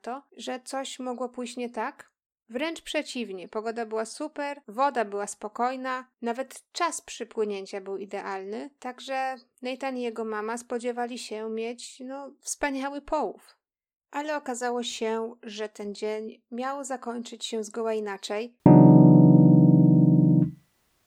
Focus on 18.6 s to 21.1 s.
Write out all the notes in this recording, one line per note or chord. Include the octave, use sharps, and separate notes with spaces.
C#3 E3 F#3 B3 D4 D#4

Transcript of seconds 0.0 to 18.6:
to, że coś mogło pójść nie tak. Wręcz przeciwnie, pogoda była super, woda była spokojna, nawet czas przypłynięcia był idealny, także Nathan i jego mama spodziewali się mieć, no, wspaniały połów. Ale okazało się, że ten dzień miał zakończyć się zgoła inaczej.